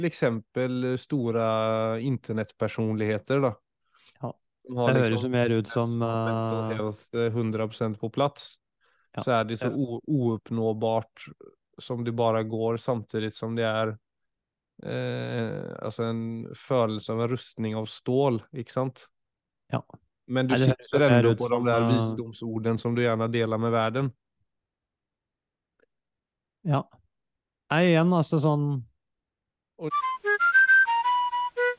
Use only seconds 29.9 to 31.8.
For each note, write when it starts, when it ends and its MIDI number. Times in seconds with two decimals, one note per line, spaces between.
29.91 30.00 86
30.02 30.16 84
30.24 30.36 68
30.40 30.52 89
30.54 30.65 91
30.68 30.85 91
30.87 31.01 82
31.04 31.28 83
31.32 31.47 83
31.57 31.69 71